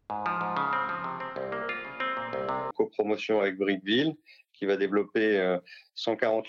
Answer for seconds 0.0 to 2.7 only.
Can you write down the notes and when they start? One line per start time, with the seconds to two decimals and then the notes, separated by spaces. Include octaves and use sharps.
0.10 G#2
0.26 F3
0.41 G#2
0.57 C#3
0.73 C4
0.89 F3
1.04 C3
1.20 C4
1.36 C2
1.52 A#3
1.69 F4
1.85 C#3
2.00 C4
2.17 A#2
2.33 C2
2.49 C3